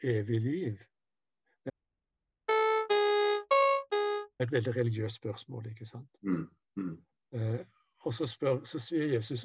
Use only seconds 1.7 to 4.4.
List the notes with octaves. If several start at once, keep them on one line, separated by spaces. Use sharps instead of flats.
A4
G#4
C#5
G#4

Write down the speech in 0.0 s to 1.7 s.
evig liv? Det